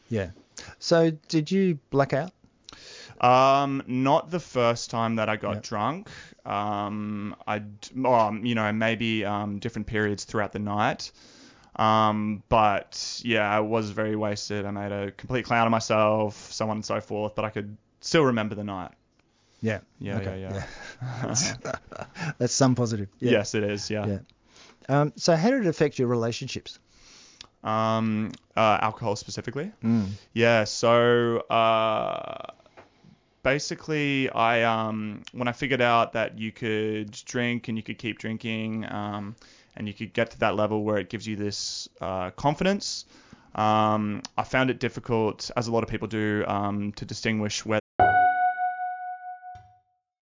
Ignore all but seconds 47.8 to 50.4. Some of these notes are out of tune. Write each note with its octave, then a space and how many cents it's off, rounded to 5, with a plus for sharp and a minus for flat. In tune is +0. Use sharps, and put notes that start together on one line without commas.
F#5 -20